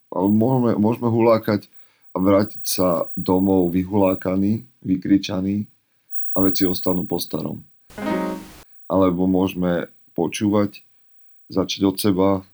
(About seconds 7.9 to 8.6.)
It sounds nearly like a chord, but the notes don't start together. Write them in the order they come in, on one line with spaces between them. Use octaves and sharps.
G#3 C4 D#4 F#3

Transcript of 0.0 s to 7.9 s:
Ale môžeme, môžeme hulákať a vrátiť sa domov vyhulákaní, vykričaní a veci ostanú po starom.